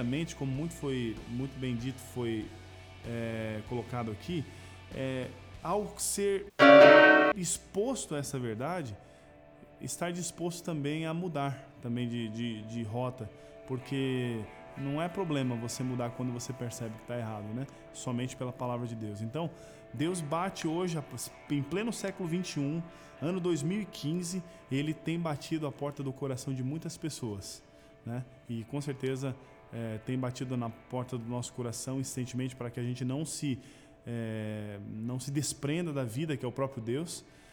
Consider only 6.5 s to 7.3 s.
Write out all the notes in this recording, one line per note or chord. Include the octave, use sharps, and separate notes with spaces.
D3 C#4 G4 D5 F5
F#3 A3 D#4 F#4